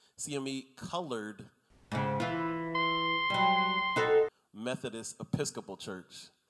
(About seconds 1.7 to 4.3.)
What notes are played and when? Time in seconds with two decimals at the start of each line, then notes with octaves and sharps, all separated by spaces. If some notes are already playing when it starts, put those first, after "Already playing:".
1.92 G#2 C#3
2.20 E3 F4
2.75 C6
3.30 F#3 G3
3.96 D#4 F#4 A4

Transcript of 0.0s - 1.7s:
CME colored